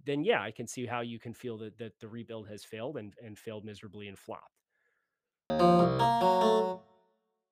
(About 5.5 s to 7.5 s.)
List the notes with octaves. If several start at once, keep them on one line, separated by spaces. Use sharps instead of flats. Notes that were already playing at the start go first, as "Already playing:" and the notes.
Already playing: D#2
F3
C2
A#3
F#3
A3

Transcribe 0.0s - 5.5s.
then yeah, I can see how you can feel that that the rebuild has failed and and failed miserably and flopped.